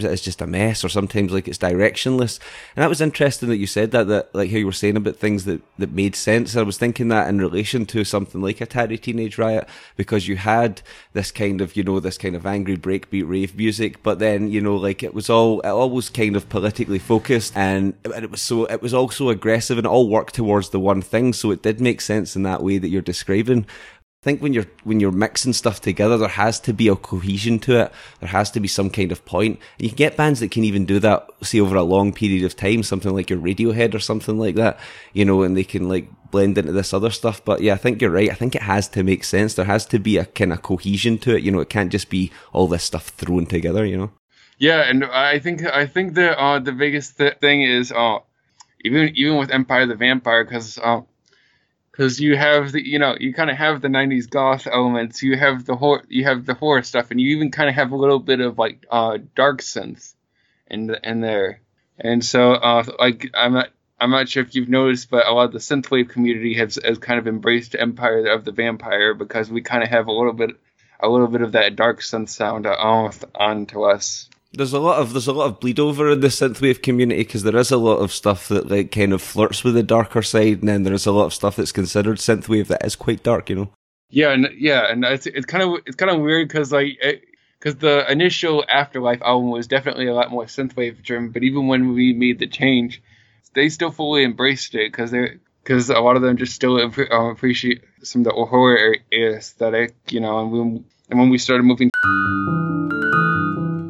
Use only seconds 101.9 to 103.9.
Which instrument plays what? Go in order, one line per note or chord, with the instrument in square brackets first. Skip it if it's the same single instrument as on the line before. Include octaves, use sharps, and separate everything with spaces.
[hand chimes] F#6
[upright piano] G2 [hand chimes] D#6 F6
[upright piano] G2
E3
D4
[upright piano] A3 [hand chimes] F6
[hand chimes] F#6
[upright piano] E3 [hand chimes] D#6 F6
[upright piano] G2
E3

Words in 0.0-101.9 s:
it is just a mess or sometimes like it's directionless. And that was interesting that you said that, that like how you were saying about things that, that made sense. I was thinking that in relation to something like Atari Teenage Riot, because you had this kind of, you know, this kind of angry breakbeat rave music, but then, you know, like it was all, it all was kind of politically focused and, and it was so, it was also aggressive and it all worked towards the one thing. So it did make sense in that way that you're describing. I think when you're when you're mixing stuff together, there has to be a cohesion to it. There has to be some kind of point. And you can get bands that can even do that, say over a long period of time, something like your Radiohead or something like that, you know, and they can like blend into this other stuff. But yeah, I think you're right. I think it has to make sense. There has to be a kind of cohesion to it. You know, it can't just be all this stuff thrown together. You know. Yeah, and I think I think the uh, the biggest th- thing is uh, even even with Empire the Vampire because. Uh, because you have the you know you kind of have the 90s goth elements you have the horror you have the horror stuff and you even kind of have a little bit of like uh dark synth in in there. And so uh like i'm not i'm not sure if you've noticed but a lot of the synthwave community has, has kind of embraced empire of the vampire because we kind of have a little bit a little bit of that dark synth sound on, on to us there's a lot of there's a lot of bleed over in the synthwave community because there is a lot of stuff that like kind of flirts with the darker side, and then there is a lot of stuff that's considered synthwave that is quite dark, you know. Yeah, and yeah, and it's it's kind of it's kind of weird because like because the initial Afterlife album was definitely a lot more synthwave driven, but even when we made the change, they still fully embraced it because they because a lot of them just still uh, appreciate some of the horror aesthetic, you know, and when and when we started moving